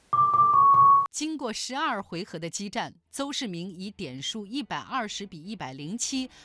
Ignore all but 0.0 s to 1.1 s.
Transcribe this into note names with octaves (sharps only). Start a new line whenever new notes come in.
D6
D6
C#6
C#6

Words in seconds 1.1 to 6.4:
经过十二回合的激战，邹市明以点数一百二十比一百零七